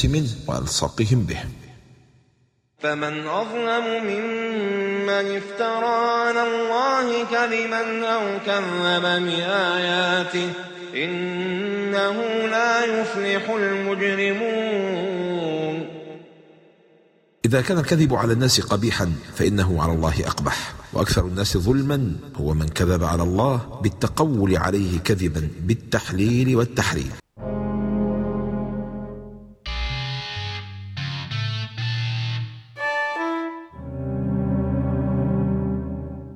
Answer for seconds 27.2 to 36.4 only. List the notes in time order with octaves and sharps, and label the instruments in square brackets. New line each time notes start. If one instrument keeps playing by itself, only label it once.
[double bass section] F1 C3 G#3
[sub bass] A#1 [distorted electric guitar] G#4 D5
[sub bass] C3
G2
[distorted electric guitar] F2 [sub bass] C#3
[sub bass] A2 [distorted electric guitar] A3
[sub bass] A#2 [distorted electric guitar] D#3 A5
[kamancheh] D5 A5
E4
[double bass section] D#2 C3 G3 C#4